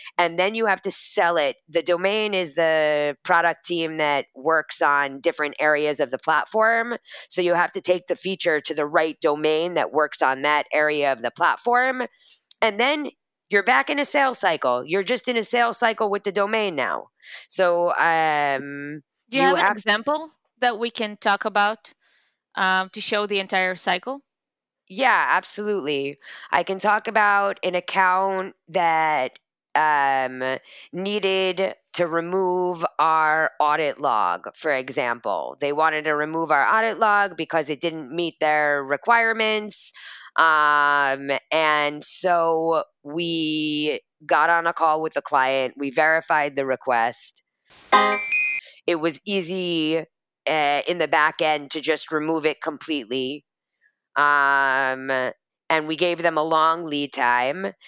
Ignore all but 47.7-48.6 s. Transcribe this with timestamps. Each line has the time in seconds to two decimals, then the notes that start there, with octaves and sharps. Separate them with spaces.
47.92 G#3 C4 G4 C5 D#5 C7
48.12 D7
48.32 D#7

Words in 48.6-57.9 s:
It was easy uh, in the back end to just remove it completely. Um, and we gave them a long lead time.